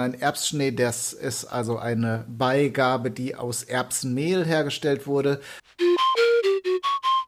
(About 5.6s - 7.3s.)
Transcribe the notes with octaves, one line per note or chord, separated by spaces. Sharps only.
F4
C6
A#4
G4
F#4
C#6
C6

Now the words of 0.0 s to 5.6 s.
einen Erbsschnee, das ist also eine Beigabe, die aus Erbsenmehl hergestellt wurde,